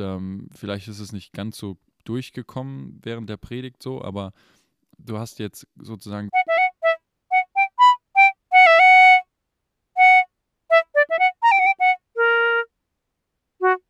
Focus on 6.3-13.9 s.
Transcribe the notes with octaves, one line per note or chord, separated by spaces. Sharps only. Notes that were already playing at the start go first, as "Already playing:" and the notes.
F#5
E5
F#5
E5
F#5
G5
B5
G5
F#5
E5
F#5
F#5
E5
D5
E5
F#5
A#5
G5
F#5
G5
F#5
A#4
F#4